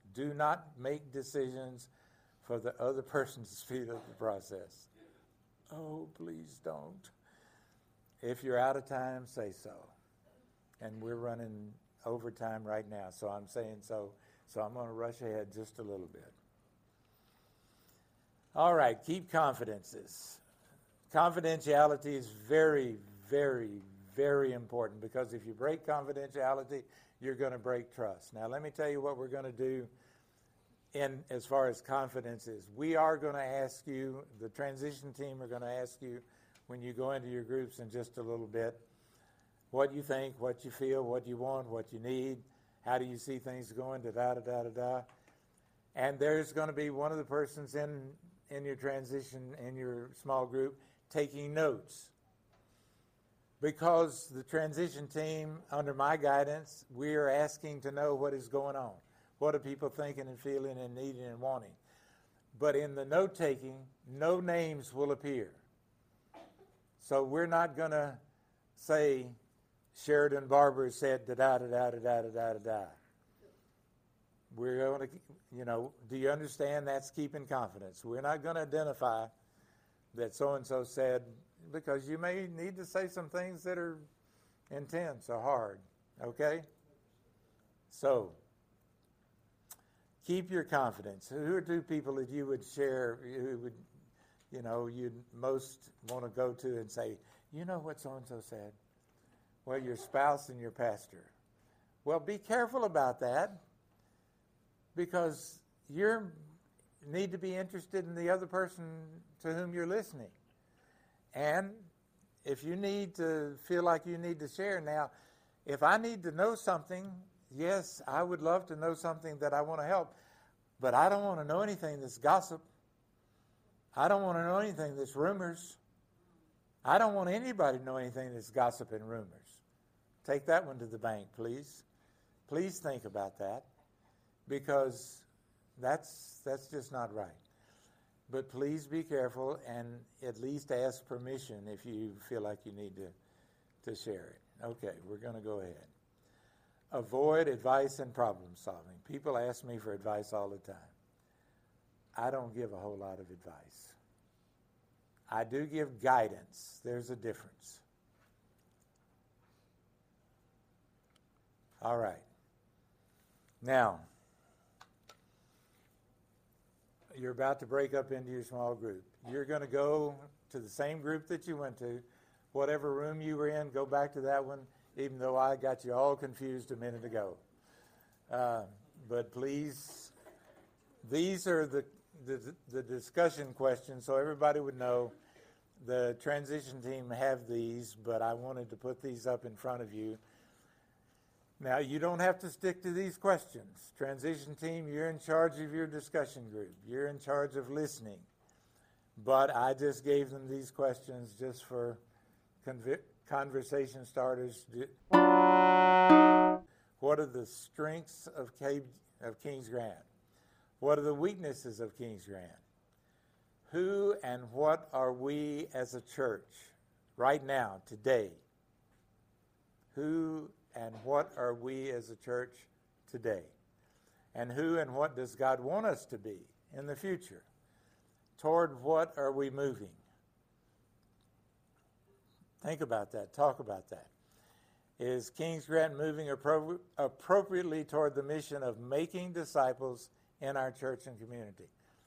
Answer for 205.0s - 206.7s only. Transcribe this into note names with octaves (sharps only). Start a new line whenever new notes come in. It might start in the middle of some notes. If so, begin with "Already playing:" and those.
F#3 D4 F4 B5
D#4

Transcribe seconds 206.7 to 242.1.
What are the strengths of, K- of King's Grant? What are the weaknesses of King's Grant? Who and what are we as a church right now, today? Who and what are we as a church today? And who and what does God want us to be in the future? Toward what are we moving? Think about that. Talk about that. Is King's Grant moving appro- appropriately toward the mission of making disciples in our church and community?